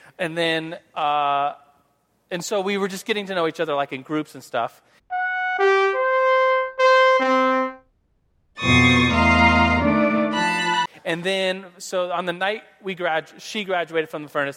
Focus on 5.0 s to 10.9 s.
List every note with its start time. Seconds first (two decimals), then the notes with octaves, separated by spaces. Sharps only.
5.12 F#5
5.59 G4
5.95 C5
6.79 C5
7.20 C4
8.58 F2 B2 C5 C#6 D#6 A6
9.10 E2 A3 D#5 F5 A#5 C6
9.80 D#3 A3 D4 D5
10.34 F3 A5 B5 F#6